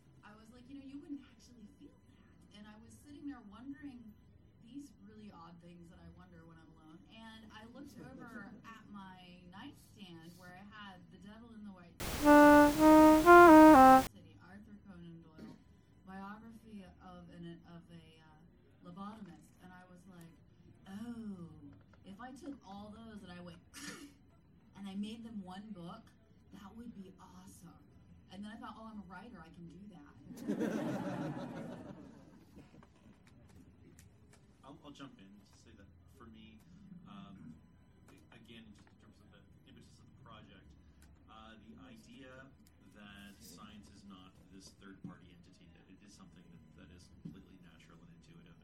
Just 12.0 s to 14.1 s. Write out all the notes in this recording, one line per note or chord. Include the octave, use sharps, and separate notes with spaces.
D4
D#4
F4
D#4
C4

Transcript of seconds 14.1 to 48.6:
City, Arthur Conan Doyle, biography of an of a uh, lobotomist, and I was like, oh, if I took all those and I went and I made them one book, that would be awesome. And then I thought, oh, I'm a writer, I can do that. this third-party entity, that it is something that, that is completely natural and intuitive.